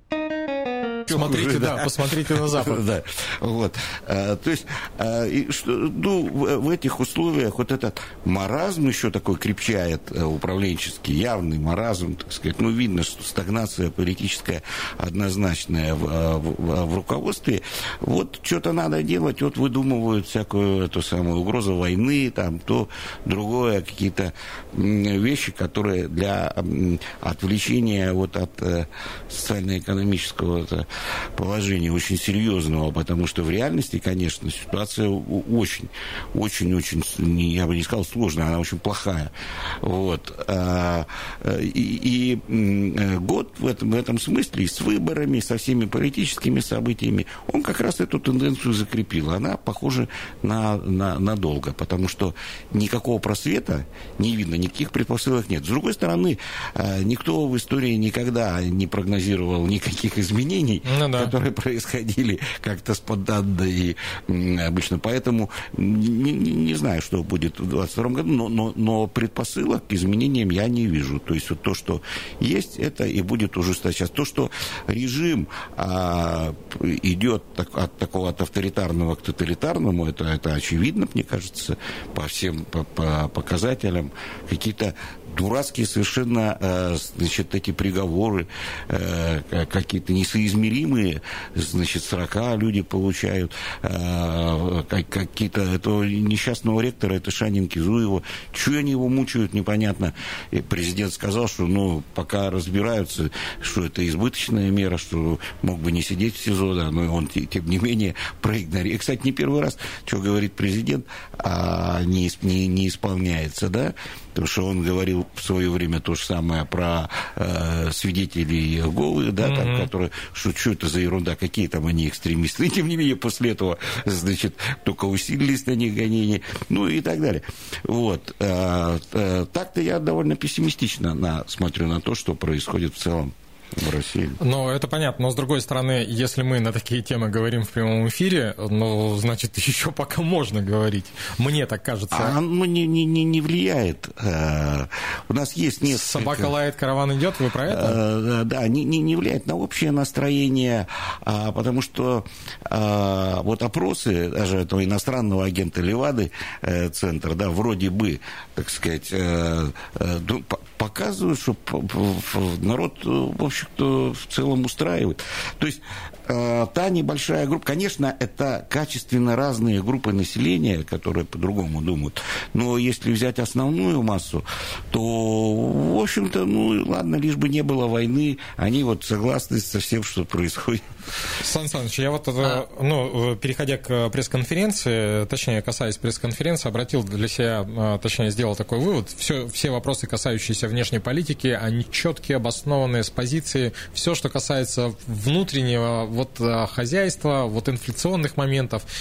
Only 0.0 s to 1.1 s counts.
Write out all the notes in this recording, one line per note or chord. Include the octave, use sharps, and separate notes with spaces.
D#4
D#4
C#4
B3
A#3